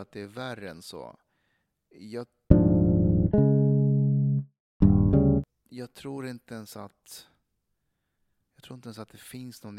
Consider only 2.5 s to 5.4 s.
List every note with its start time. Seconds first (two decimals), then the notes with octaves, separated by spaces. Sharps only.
2.51 D#1 G#2 F3 D4
3.33 C#3 G#3
4.82 D#1 G2
5.12 D2 C#3 G3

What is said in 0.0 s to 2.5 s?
jag att det är värre än så. Jag,